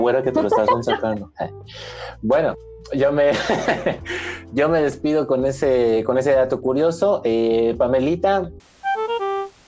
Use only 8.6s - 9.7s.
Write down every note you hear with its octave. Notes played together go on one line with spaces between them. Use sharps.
G5
A4
A#4
G4